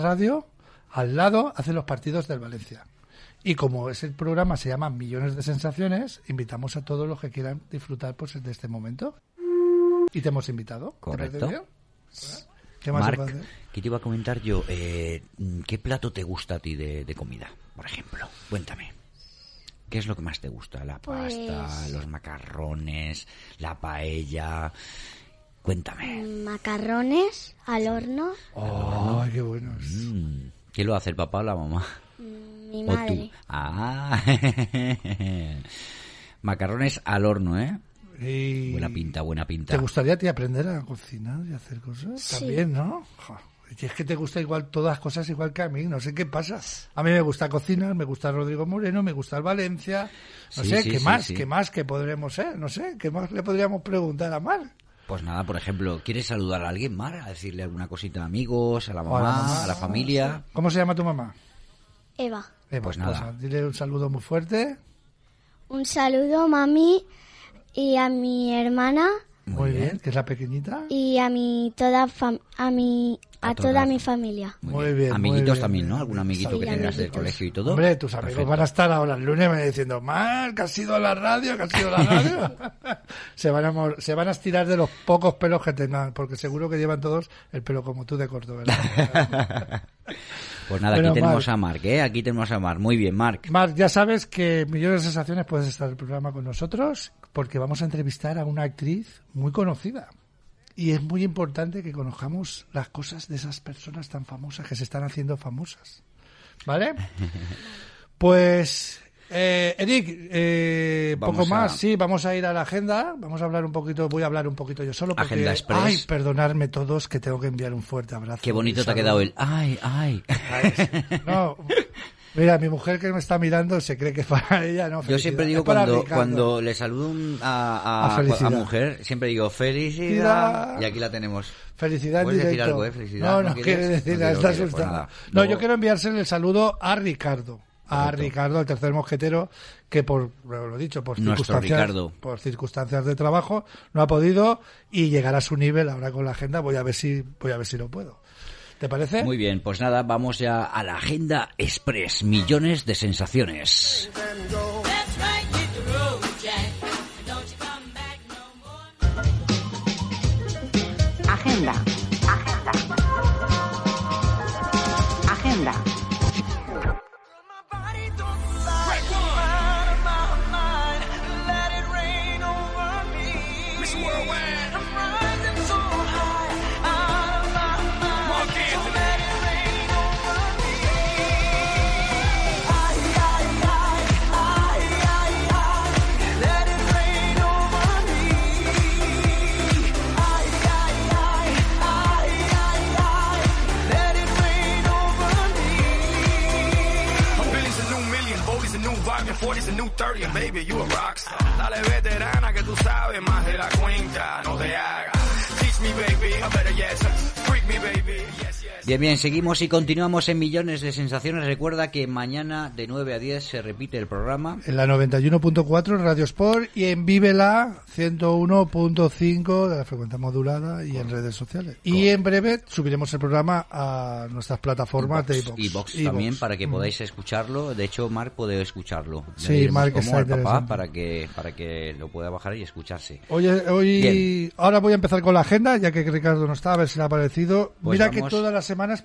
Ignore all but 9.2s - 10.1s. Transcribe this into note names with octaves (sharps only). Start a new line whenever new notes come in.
F4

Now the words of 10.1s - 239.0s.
Y te hemos invitado. ¿Te Correcto. bien? ¿Qué más Marc? ¿qué te iba a comentar yo? Eh, ¿Qué plato te gusta a ti de, de comida, por ejemplo? Cuéntame. ¿Qué es lo que más te gusta? ¿La Pues- pasta, los macarrones, la paella? Cuéntame. Macarrones al horno. ¡Ay, qué buenos! Mm, ¿Quién lo hace, el papá o la mamá? mm, Mi ¿O tú? madre. Ah, macarrones al horno, ¿eh? Y- Buena pinta, buena pinta. ¿Te gustaría a ti aprender a cocinar y hacer cosas? Sí. También, ¿no? Y es que te gusta igual todas las cosas igual que a mí, no sé qué pasa. A mí me gusta cocinar, me gusta Rodrigo Moreno, me gusta el Valencia, no Sí, sé, sí, ¿qué sí, más? sí. ¿Qué más que podremos ser? No sé, ¿qué más le podríamos preguntar a Mar? Pues nada, por ejemplo, ¿quieres saludar a alguien más? ¿A decirle alguna cosita a amigos, a la mamá, a la mamá, a la familia? ¿Cómo se llama tu mamá? Eva. Eh, Pues nada. dile un saludo muy fuerte. Un saludo, mami, y a mi hermana Muy, bien. que es la pequeñita. y a mi toda fam- a mi a, A toda todas. mi familia. Muy bien, muy Amiguitos bien, también, ¿no? bien. ¿Algún amiguito Sí, que tengas del colegio y todo? Hombre, tus amigos Perfecto. van a estar ahora el lunes me diciendo, Mar, que has sido la radio, que has sido la radio. se, van a, se van a estirar de los pocos pelos que tengan, porque seguro que llevan todos el pelo como tú de corto, ¿verdad? Pues nada, Bueno, aquí tenemos a Marc, ¿eh? Aquí tenemos a Marc. Muy bien, Marc. Marc, ya sabes que Millones de Sensaciones puedes estar en el programa con nosotros, porque vamos a entrevistar a una actriz muy conocida. Y es muy importante que conozcamos las cosas de esas personas tan famosas que se están haciendo famosas. ¿Vale? Pues, eh, Eric, eh, poco a- más, sí, vamos a ir a la agenda, vamos a hablar un poquito, voy a hablar un poquito yo solo, porque, Agenda Express. ay, perdonadme todos que tengo que enviar un fuerte abrazo. Qué bonito te ha quedado el... ¡Ay, ay! Ay, sí. No, mira, mi mujer que me está mirando se cree que para ella no. Yo siempre digo Es cuando, Ricardo. cuando le saludo a, a, A felicidad. a mujer, siempre digo felicidad. Y aquí la tenemos. Felicidad en ¿Puedes decir directo. algo, eh? Felicidad. No, ¿No quiere decir, No está. No, yo quiero enviársele el saludo a Ricardo. A Correcto. Ricardo, el tercer mosquetero, que por, lo he dicho, por circunstancias, Ricardo. por circunstancias de trabajo, no ha podido y llegar a su nivel ahora con la agenda, voy a ver si, voy a ver si lo puedo. ¿Te parece? Muy bien, pues nada, vamos ya a la agenda express. Millones de sensaciones. That's Bien, bien, seguimos y continuamos en Millones de Sensaciones. Recuerda que mañana de 9 a 10 se repite el programa. En la 91.4 Radio Sport y en Vívela 101.5 de la frecuencia modulada y en redes sociales. Y en breve subiremos el programa a nuestras plataformas de Vox iVoox. también para que Mm. podáis escucharlo. De hecho, Mark puede escucharlo. Sí, Marc está al papá para que para que lo pueda bajar y escucharse. Oye, hoy, Bien. ahora voy a empezar con la agenda, ya que Ricardo no está, a ver si le ha parecido. Pues Mira vamos. que todas las semanas